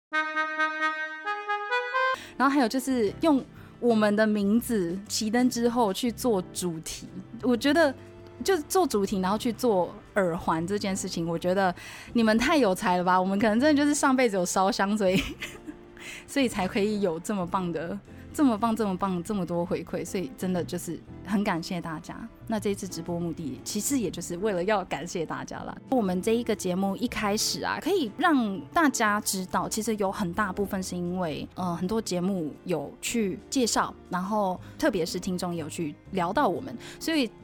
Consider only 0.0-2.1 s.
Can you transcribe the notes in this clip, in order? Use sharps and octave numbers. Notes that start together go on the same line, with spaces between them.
D#4
D#4
D#4
D#4
G#4
G#4
B4
C5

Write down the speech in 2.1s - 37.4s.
然后还有就是用我们的名字熄灯之后去做主题，我觉得就做主题，然后去做耳环这件事情，我觉得你们太有才了吧！我们可能真的就是上辈子有烧香，所以所以才可以有这么棒的。这么棒，这么棒，这么多回馈，所以真的就是很感谢大家。那这一次直播目的，其实也就是为了要感谢大家啦。我们这一个节目一开始啊，可以让大家知道，其实有很大部分是因为，呃，很多节目有去介绍，然后特别是听众有去聊到我们，所以。